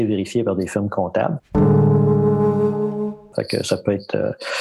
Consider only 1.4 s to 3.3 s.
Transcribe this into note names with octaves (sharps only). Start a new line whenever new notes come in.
A2 D3 G3 G#3